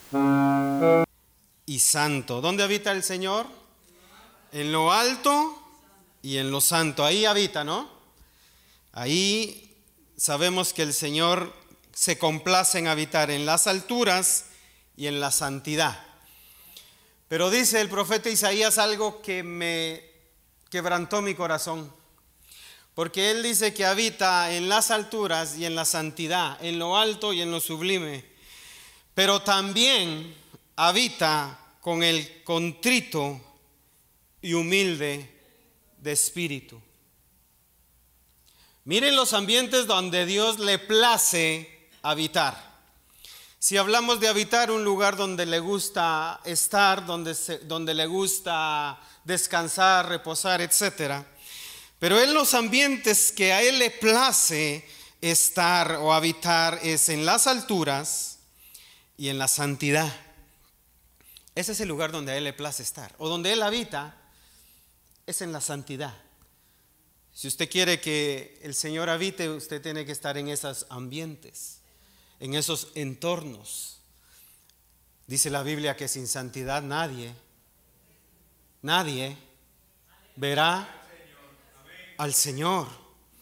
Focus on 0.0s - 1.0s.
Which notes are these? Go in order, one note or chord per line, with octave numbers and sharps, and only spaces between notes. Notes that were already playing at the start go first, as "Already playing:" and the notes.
C#3
E3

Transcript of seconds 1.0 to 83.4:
y santo. ¿Dónde habita el Señor? En lo alto y en lo santo. Ahí habita, ¿no? Ahí sabemos que el Señor se complace en habitar en las alturas y en la santidad. Pero dice el profeta Isaías algo que me quebrantó mi corazón. Porque él dice que habita en las alturas y en la santidad, en lo alto y en lo sublime pero también habita con el contrito y humilde de espíritu. Miren los ambientes donde Dios le place habitar. Si hablamos de habitar un lugar donde le gusta estar, donde, donde le gusta descansar, reposar, etc. Pero en los ambientes que a Él le place estar o habitar es en las alturas, y en la santidad. Ese es el lugar donde a Él le place estar. O donde Él habita es en la santidad. Si usted quiere que el Señor habite, usted tiene que estar en esos ambientes, en esos entornos. Dice la Biblia que sin santidad nadie, nadie verá al Señor.